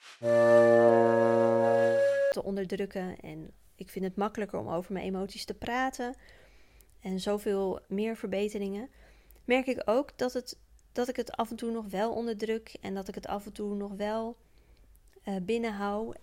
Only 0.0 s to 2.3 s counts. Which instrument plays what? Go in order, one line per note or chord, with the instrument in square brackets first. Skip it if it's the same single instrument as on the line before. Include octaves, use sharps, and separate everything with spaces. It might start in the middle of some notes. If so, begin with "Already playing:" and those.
[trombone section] A#2 [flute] D5
[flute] C#5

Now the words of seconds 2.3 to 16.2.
Te onderdrukken. En ik vind het makkelijker om over mijn emoties te praten. En zoveel meer verbeteringen. Merk ik ook dat, het, dat ik het af en toe nog wel onderdruk. En dat ik het af en toe nog wel uh, binnenhoud.